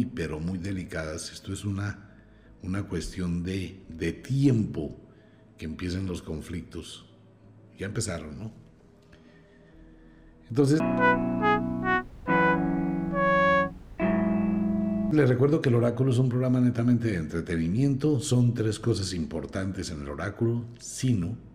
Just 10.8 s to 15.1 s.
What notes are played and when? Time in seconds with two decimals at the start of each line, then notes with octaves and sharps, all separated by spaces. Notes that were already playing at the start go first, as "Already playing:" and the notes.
Already playing: B2 F#3 C#4 E4
10.99 B4
11.42 G#4
11.84 F#4
12.28 F#2 E3 C#4 B4
13.14 C#5
14.00 G#2 F#3 E4